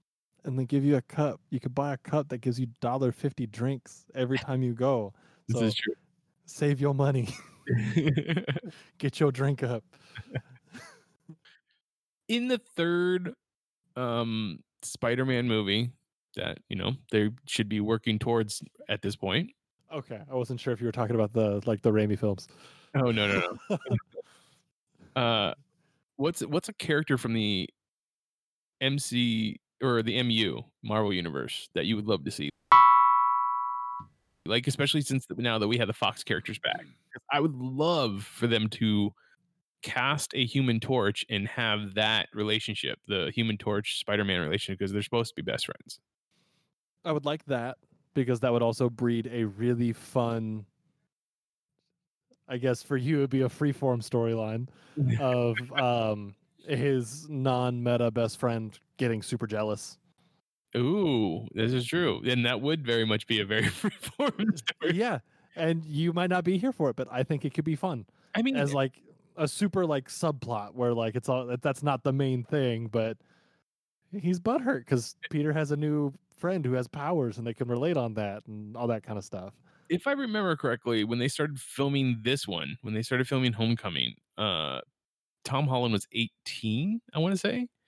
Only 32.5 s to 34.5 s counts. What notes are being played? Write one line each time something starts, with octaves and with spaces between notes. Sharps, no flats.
B5 C#6 E6